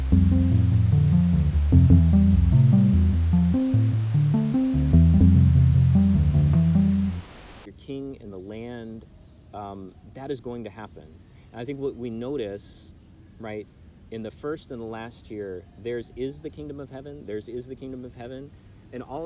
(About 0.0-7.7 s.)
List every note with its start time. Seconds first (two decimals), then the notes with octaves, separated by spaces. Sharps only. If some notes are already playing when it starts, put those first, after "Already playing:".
Already playing: C2
0.12 F2 G3
0.32 C4
0.51 A2
0.72 A2
0.92 D3
1.12 F3
1.33 D2
1.53 D2
1.72 F2 C3
1.90 F2 E3
2.00 E2
2.13 G3
2.26 F2
2.33 C2
2.52 A2 C3
2.73 G3
2.93 E2
3.13 E2
3.33 F3
3.54 C4
3.74 A2
3.93 A2
4.14 D3
4.34 A3
4.54 C4
4.74 D2
4.93 E2 E3
5.14 G3
5.21 F2
5.35 C3
5.48 E2
5.55 C3
5.74 F2 C3
5.95 G3
6.14 D2
6.34 D2
6.55 E3
6.75 G3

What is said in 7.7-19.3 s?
your king in the land, um, that is going to happen. And I think what we notice, right, in the first and the last year, theirs is the kingdom of heaven, theirs is the kingdom of heaven, and all